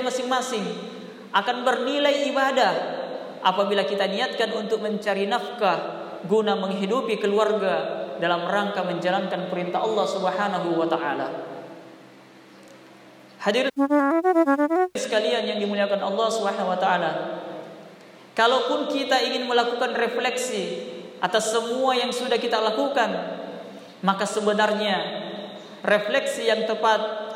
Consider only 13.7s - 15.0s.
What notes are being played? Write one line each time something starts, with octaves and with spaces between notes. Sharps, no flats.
C#4
D4
C#4
E4
F#4
E4
C#4
D4
E4
F#4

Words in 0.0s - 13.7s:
masing-masing akan bernilai ibadah apabila kita niatkan untuk mencari nafkah guna menghidupi keluarga dalam rangka menjalankan perintah Allah Subhanahu wa taala. Hadirin